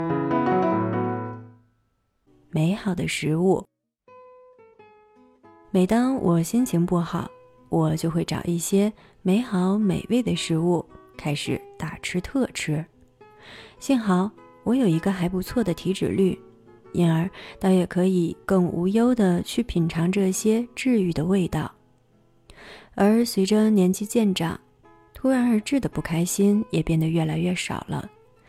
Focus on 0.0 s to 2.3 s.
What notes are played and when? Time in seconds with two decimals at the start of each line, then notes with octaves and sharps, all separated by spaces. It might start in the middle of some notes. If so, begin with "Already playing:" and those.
Already playing: E3
0.10 C#3
0.31 B3 E4
0.46 F#4
0.52 F#3
0.62 E4
0.72 A2
0.93 B3 F#4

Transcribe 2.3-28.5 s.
美好的食物。每当我心情不好，我就会找一些美好美味的食物，开始大吃特吃。幸好我有一个还不错的体脂率。因而，倒也可以更无忧地去品尝这些治愈的味道。而随着年纪渐长，突然而至的不开心也变得越来越少了。